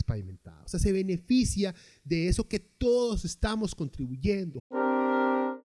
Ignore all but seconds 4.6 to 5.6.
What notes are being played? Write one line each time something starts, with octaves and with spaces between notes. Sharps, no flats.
C4 D4 G4 A#4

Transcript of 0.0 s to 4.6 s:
es pavimentada. O sea, se beneficia de eso que todos estamos contribuyendo.